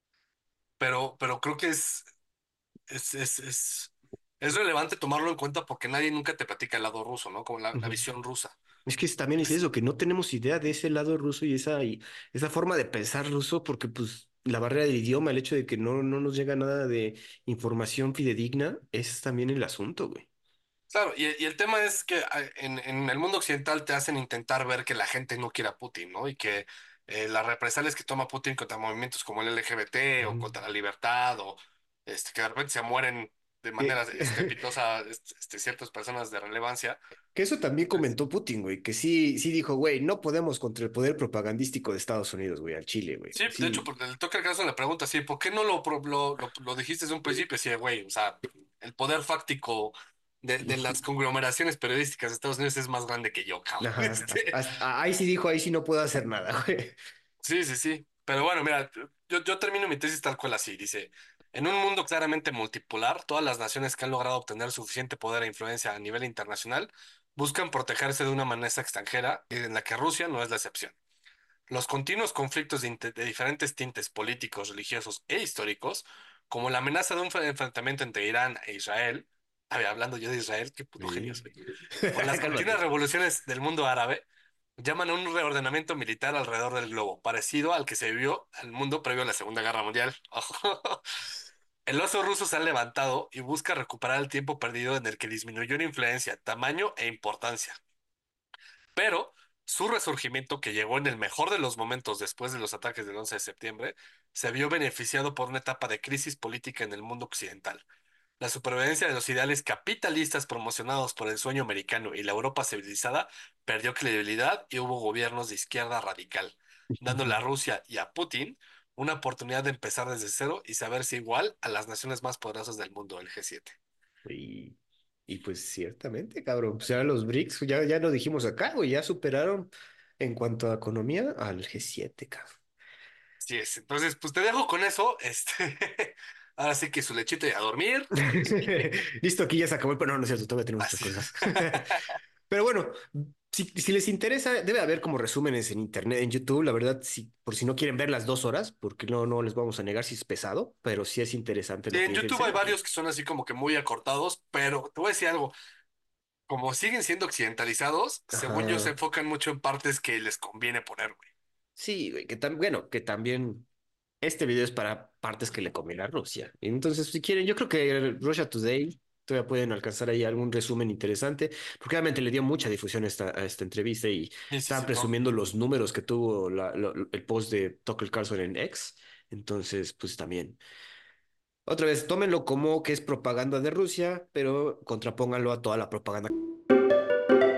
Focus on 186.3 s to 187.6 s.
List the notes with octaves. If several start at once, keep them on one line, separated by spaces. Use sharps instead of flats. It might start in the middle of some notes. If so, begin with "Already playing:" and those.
Already playing: E4
C4 G4 C5
D5
B4
C4 G4 C5
E5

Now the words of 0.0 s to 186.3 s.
pero, pero creo que es, es, es, es, es relevante tomarlo en cuenta porque nadie nunca te platica el lado ruso, ¿no? Como la, la Ujú. visión rusa. Es que también es Es, eso, que no tenemos idea de ese lado ruso y esa, y esa forma de pensar ruso, porque pues la barrera del idioma, el hecho de que no, no nos llega nada de información fidedigna, es también el asunto, güey. claro, y, y el tema es que ah, en, en el mundo occidental te hacen intentar ver que la gente no quiere a Putin, ¿no? Y que eh, las represalias que toma Putin contra movimientos como el LGBT o contra la libertad o este, que de repente se mueren de manera estrepitosa este, este, ciertas personas de relevancia. que eso también comentó Putin, güey, que sí, sí dijo, güey, no podemos contra el poder propagandístico de Estados Unidos, güey, al Chile, güey. Sí, de hecho, Sí. porque el toque el caso le pregunta así, ¿por qué no lo, lo, lo, lo dijiste desde un principio? De, güey, o sea, el poder fáctico de, de las conglomeraciones periodísticas de Estados Unidos es más grande que yo, cabrón. Ajá, Este, ahí sí dijo, ahí sí no puedo hacer nada, güey. sí, sí, sí. Pero bueno, mira, yo, yo termino mi tesis tal cual así. Dice, en un mundo claramente multipolar, todas las naciones que han logrado obtener suficiente poder e influencia a nivel internacional buscan protegerse de una amenaza extranjera, en la que Rusia no es la excepción. Los continuos conflictos de, diferentes tintes políticos, religiosos e históricos, como la amenaza de un fre- enfrentamiento entre Irán e Israel, a ver, hablando yo de Israel, qué puto genio soy, o las continuas revoluciones del mundo árabe, llaman a un reordenamiento militar alrededor del globo, parecido al que se vivió al mundo previo a la Segunda Guerra Mundial. El oso ruso se ha levantado y busca recuperar el tiempo perdido en el que disminuyó en influencia, tamaño e importancia. Pero su resurgimiento, que llegó en el mejor de los momentos después de los ataques del 11 de septiembre, se vio beneficiado por una etapa de crisis política en el mundo occidental. La supervivencia de los ideales capitalistas promocionados por el sueño americano y la Europa civilizada perdió credibilidad y hubo gobiernos de izquierda radical, dándole a Rusia y a Putin una oportunidad de empezar desde cero y saberse igual a las naciones más poderosas del mundo, el G7. Y, y pues ciertamente, cabrón, pues ya los BRICS, ya, ya lo dijimos acá, güey, ya superaron en cuanto a economía al G7, cabrón. Así es. Entonces, pues te dejo con eso. Este, ahora sí que su lechita y a dormir. Listo, aquí ya se acabó el... No, no es cierto, todavía tenemos otras cosas. Pero bueno, si, si les interesa, debe haber como resúmenes en internet, en YouTube, la verdad, si, por si no quieren ver las dos horas, porque no, no les vamos a negar si es pesado, pero sí es interesante Sí, en YouTube hay varios que son así como que muy acortados, pero te voy a decir algo. Como siguen siendo occidentalizados, según yo se enfocan mucho en partes que les conviene poner, güey. Sí, güey, que tam- bueno, que también este video es para partes que le conviene a Rusia. Entonces, si quieren, yo creo que Russia Today todavía pueden alcanzar ahí algún resumen interesante, porque obviamente le dio mucha difusión a esta, a esta entrevista y Sí, no. presumiendo los números que tuvo la- el post de Tucker Carlson en X. Entonces, pues también. Otra vez, tómenlo como que es propaganda de Rusia, pero contrapónganlo a toda la propaganda